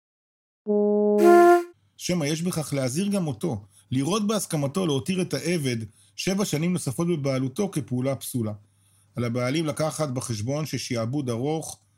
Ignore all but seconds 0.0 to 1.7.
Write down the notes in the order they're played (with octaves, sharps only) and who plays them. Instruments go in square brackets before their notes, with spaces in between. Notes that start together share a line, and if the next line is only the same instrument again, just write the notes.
[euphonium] G#3
[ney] F4